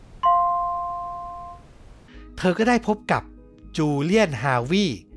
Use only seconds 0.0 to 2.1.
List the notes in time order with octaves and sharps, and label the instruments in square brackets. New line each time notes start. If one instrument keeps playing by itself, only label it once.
[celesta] F5 C6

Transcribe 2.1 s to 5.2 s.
เธอก็ได้พบกับจูเลียนฮาวี